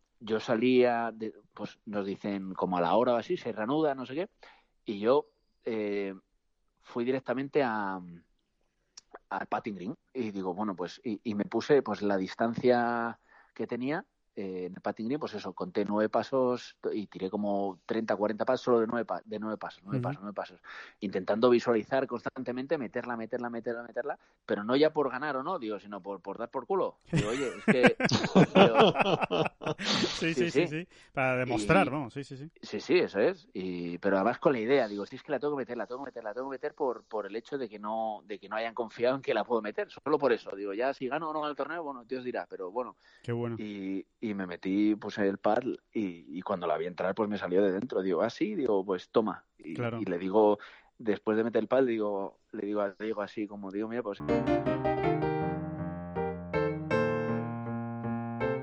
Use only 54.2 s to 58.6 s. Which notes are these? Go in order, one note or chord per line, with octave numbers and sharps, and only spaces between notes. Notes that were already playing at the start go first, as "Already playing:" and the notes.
Already playing: D2
C3 A#3 D4
D4 F4
C3 C4 D#4
D#4 G4
G4
D#3 F4 A4
G4 A#4
F2
F2
F2 G4 A#4
D#3 A4 C5
A#2 A4 C5
A#2
A#2
A#2
C3 A4 C5